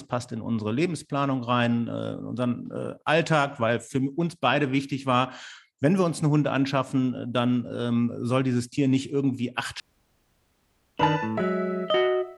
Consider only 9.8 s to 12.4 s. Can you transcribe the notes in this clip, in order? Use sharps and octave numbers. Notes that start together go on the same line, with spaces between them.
D#3 D4 B4 A5
A2
F#3 G#3 E5
F#4 D#5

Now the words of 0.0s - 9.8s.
passt in unsere Lebensplanung rein, äh, unseren äh, Alltag, weil für uns beide wichtig war, wenn wir uns einen Hund anschaffen, dann ähm, soll dieses Tier nicht irgendwie acht